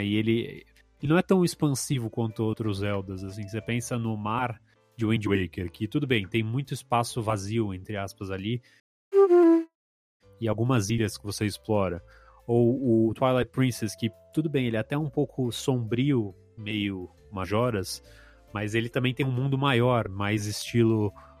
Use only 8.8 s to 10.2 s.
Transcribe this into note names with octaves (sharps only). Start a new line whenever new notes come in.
G4
F4
E4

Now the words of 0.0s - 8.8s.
E ele, ele não é tão expansivo quanto outros Zeldas, assim. Você pensa no mar de Wind Waker, que tudo bem, tem muito espaço vazio, entre aspas, ali,